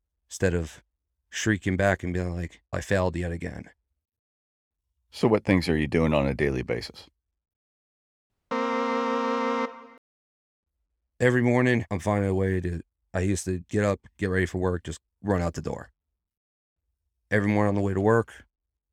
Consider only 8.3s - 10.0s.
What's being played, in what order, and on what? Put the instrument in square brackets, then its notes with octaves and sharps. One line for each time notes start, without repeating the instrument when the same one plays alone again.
[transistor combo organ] A#3 C4